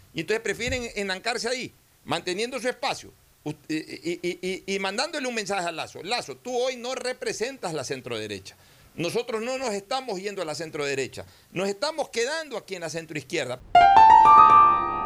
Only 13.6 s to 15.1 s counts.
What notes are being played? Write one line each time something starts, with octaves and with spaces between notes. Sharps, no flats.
F5
G5
A5
A#5
D6
D#6
D6